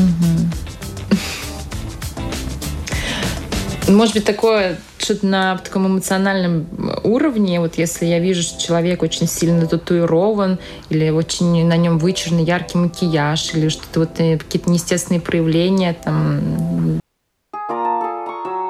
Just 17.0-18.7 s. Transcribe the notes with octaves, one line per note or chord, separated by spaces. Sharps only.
G#4
A#3 F4 D5 A#5
A5
G#4 A4
A#5 C#6
F#3 E6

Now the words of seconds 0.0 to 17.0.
Угу. Может быть, такое что-то на таком эмоциональном уровне, вот если я вижу, что человек очень сильно татуирован, или очень на нем вычурный яркий макияж, или что-то вот э, какие-то неестественные проявления, там,